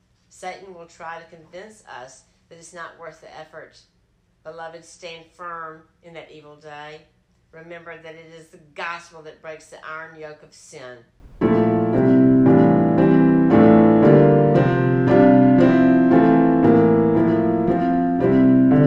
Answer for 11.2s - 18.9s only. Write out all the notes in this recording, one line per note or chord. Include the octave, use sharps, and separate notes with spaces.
A#2 F3 A3 E4
C3 G3 C4 E4
A2 E3 G3 D4 F4
E3 G3 C4
A2 E3 A3 D4 F4
D3 G3 A#3 F4
C3 F3 C4
C3 G3 D4 F4
F3 C4 E4
E3 A3 C4 F4
A2 E3 A#3
A2 F3 A#3 E4
F3 C4 F4
C3 G3 C4 E4
D3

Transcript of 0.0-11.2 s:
Satan will try to convince us that it's not worth the effort. Beloved, stand firm in that evil day. Remember that it is the gospel that breaks the iron yoke of sin,